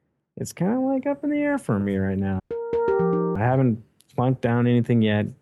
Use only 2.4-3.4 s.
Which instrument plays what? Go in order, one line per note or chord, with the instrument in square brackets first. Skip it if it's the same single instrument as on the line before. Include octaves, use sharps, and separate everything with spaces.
[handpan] A#4
A#4
G4
F3
D#4